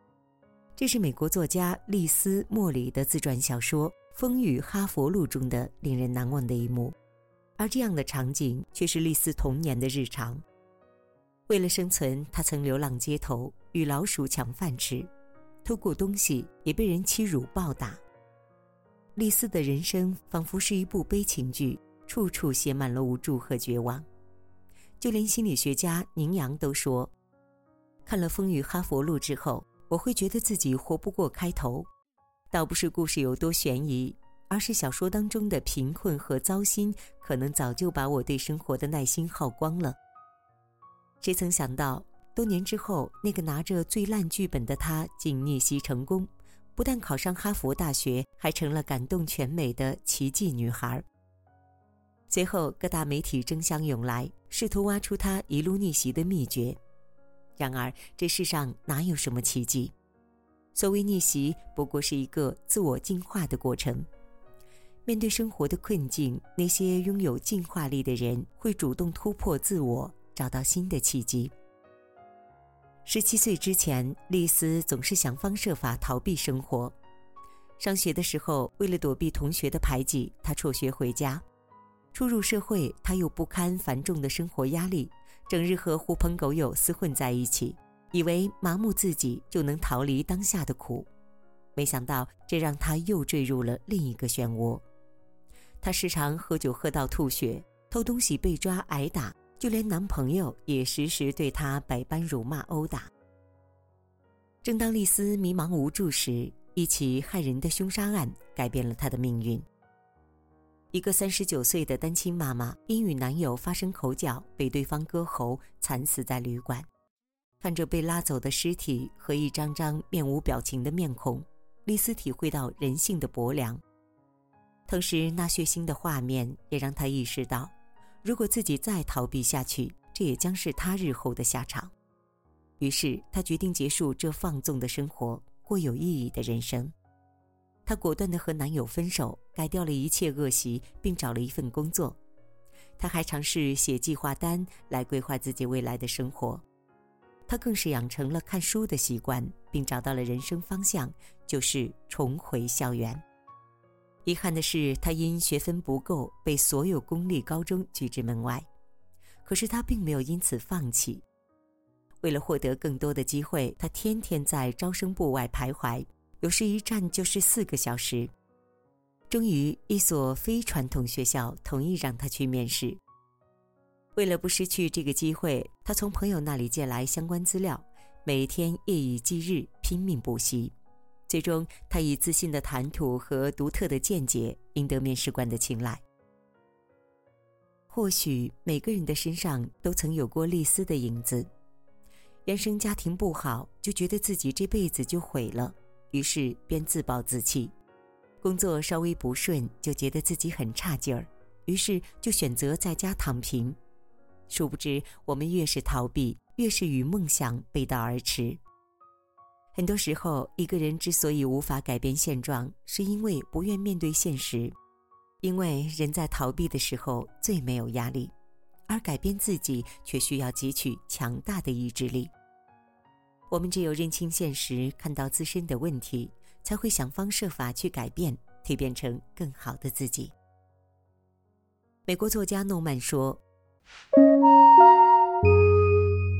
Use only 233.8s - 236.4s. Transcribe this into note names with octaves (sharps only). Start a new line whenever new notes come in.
C#4 C#5 D#5
A#5
F#4 F5
F#2 G#4 D#7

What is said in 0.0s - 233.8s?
这是美国作家丽丝·莫里的自传小说《风雨哈佛路》中的令人难忘的一幕，而这样的场景却是丽丝童年的日常。为了生存，她曾流浪街头，与老鼠抢饭吃，偷过东西也被人欺辱暴打。丽丝的人生仿佛是一部悲情剧，处处写满了无助和绝望。就连心理学家宁阳都说，看了《风雨哈佛路》之后，我会觉得自己活不过开头。倒不是故事有多悬疑，而是小说当中的贫困和糟心，可能早就把我对生活的耐心耗光了。谁曾想到，多年之后，那个拿着最烂剧本的他，竟逆袭成功，不但考上哈佛大学，还成了感动全美的奇迹女孩。随后，各大媒体争相涌来，试图挖出他一路逆袭的秘诀。然而，这世上哪有什么奇迹？所谓逆袭，不过是一个自我进化的过程。面对生活的困境，那些拥有进化力的人会主动突破自我，找到新的契机。十七岁之前，丽丝总是想方设法逃避生活。上学的时候，为了躲避同学的排挤，她辍学回家。初入社会，他又不堪繁重的生活压力，整日和狐朋狗友厮混在一起，以为麻木自己就能逃离当下的苦，没想到这让他又坠入了另一个漩涡。他时常喝酒喝到吐血，偷东西被抓挨打，就连男朋友也时时对他百般辱骂殴打。正当丽丝迷茫无助时，一起害人的凶杀案改变了她的命运。一个三十九岁的单亲妈妈因与男友发生口角，被对方割喉，惨死在旅馆。看着被拉走的尸体和一张张面无表情的面孔，丽丝体会到人性的薄凉。同时，那血腥的画面也让她意识到，如果自己再逃避下去，这也将是她日后的下场。于是，她决定结束这放纵的生活，过有意义的人生。她果断地和男友分手，改掉了一切恶习，并找了一份工作。她还尝试写计划单来规划自己未来的生活。她更是养成了看书的习惯，并找到了人生方向，就是重回校园。遗憾的是，她因学分不够，被所有公立高中拒之门外。可是她并没有因此放弃。为了获得更多的机会，她天天在招生部外徘徊。有时一站就是四个小时，终于一所非传统学校同意让他去面试。为了不失去这个机会，他从朋友那里借来相关资料，每天夜以继日拼命补习。最终，他以自信的谈吐和独特的见解赢得面试官的青睐。或许每个人的身上都曾有过丽丝的影子，原生家庭不好，就觉得自己这辈子就毁了。于是便自暴自弃，工作稍微不顺就觉得自己很差劲儿，于是就选择在家躺平。殊不知，我们越是逃避，越是与梦想背道而驰。很多时候，一个人之所以无法改变现状，是因为不愿面对现实。因为人在逃避的时候最没有压力，而改变自己却需要汲取强大的意志力。我们只有认清现实，看到自身的问题，才会想方设法去改变，蜕变成更好的自己。美国作家诺曼说